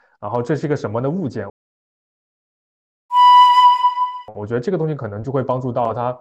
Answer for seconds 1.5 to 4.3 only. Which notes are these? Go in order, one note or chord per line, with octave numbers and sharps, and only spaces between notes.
B5